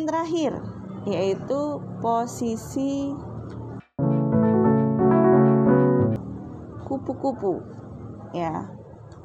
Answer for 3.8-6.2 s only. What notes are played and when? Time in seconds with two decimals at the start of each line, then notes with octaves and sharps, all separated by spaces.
3.99 C#3 E3 A3
4.32 A2 E3 A3 B4
4.43 A4
4.54 F#4
4.64 C#3 A3 A4
4.99 C#3 F#3 A3 F#4
5.11 E4
5.24 F#4
5.32 C#3 A3
5.66 C#3 F#3 B3
5.99 A2